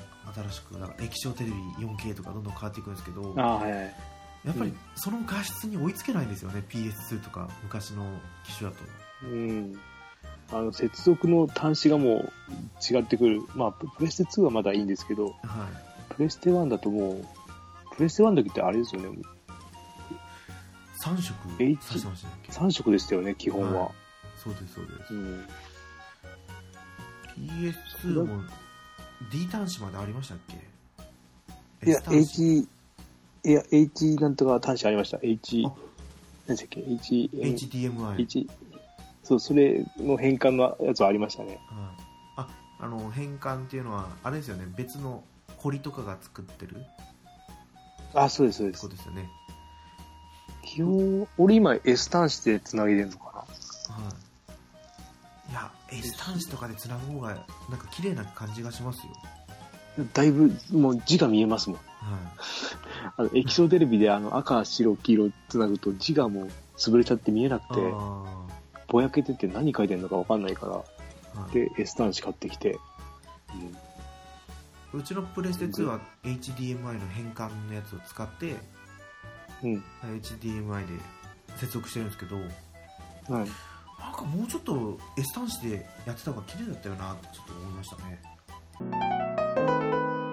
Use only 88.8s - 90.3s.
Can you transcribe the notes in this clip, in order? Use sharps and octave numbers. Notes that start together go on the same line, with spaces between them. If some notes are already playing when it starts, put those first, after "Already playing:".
Already playing: B2 F#3 A3 E4
A5
G5
F#5
E5
D#5
D#3 A3 C4 C5
B4
A4
B4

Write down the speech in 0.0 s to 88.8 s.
新しくだから液晶テレビ 4K とかどんどん変わっていくんですけどはいはい。やっぱりうんその画質に追いつけないんですよね PS2 とか昔の機種だと うん。あの、接続の端子がもう違ってくる。まあ、ププレステ2はまだいいんですけど、はいプレステ1だともう、プレステ1の時ってあれですよね。3色 H さしてましたっけ？3色でしたよね、基本は。はいそうですそうです。うん。PS2 も D 端子までありましたっけ？いや H、い や、H なんとか端子ありました。H、あ。何でしたっけ ?H、HDMI、H、そう、それの変換のやつはありましたね。はい、ああの変換っていうのはあれですよね。別の堀とかが作ってる？あ、そうです、そうです。そう。ですよね。基本、俺今 S 端子で繋いでるのかはい いや S 端子とかで繋ぐ方がなんか綺麗な感じがしますよ なだいぶ、もう字が見えますもん。はあの、液晶テレビであの赤、白、黄色繋ぐと字がもう潰れちゃって見えなくいて、あぼやけてて何書いてんのかわかんないから、ー はいで、S 端子買ってきて、うちのプレステ2は HDMI の変換のやつを使って うん。うん。HDMI で 接続してるんですけどはい。なんかもうちょっと S 端子でやってた方が綺麗だったよなってちょっと思いましたね